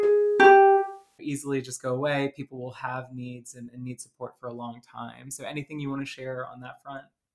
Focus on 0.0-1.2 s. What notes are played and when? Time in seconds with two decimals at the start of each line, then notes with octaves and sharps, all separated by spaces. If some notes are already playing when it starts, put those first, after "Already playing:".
Already playing: G#4
0.40 G4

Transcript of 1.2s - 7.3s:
easily just go away. People will have needs and, and need support for a long time. So anything you want to share on that front?